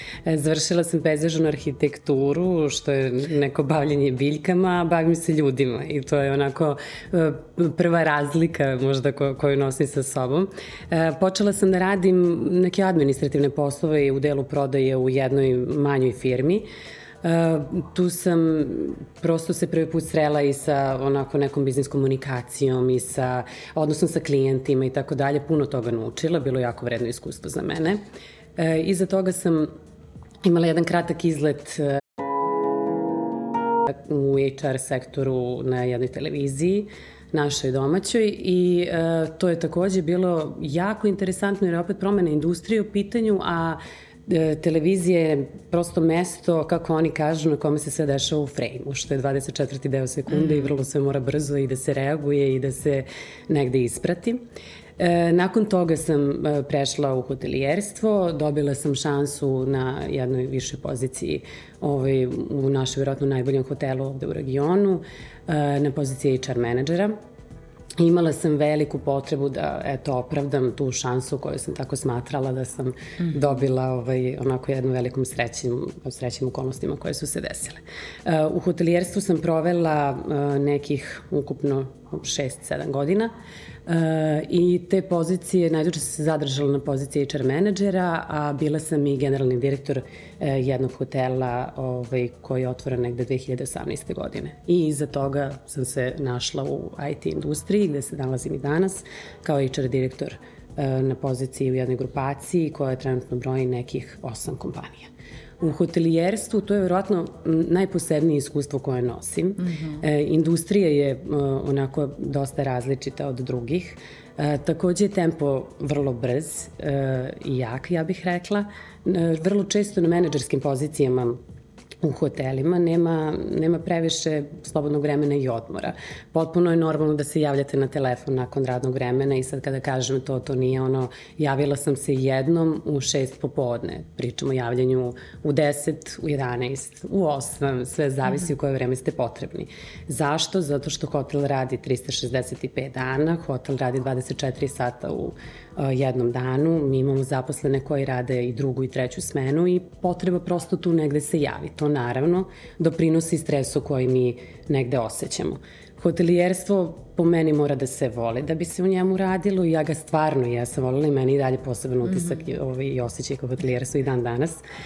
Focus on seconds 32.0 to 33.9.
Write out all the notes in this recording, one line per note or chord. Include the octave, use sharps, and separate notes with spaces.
C#3 B4
E3 G#3
C#3
E3 A#3
A#2
A#3
A#2 A#4